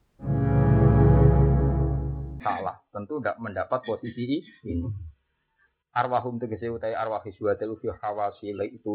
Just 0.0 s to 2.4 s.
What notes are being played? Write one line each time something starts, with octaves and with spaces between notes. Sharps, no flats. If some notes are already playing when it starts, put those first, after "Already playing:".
C2 A2 C#3 E3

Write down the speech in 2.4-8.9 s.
salah tentu ndak mendapat posisi ini. Arwahum tegese utai arwah syuhata fi hawasi itu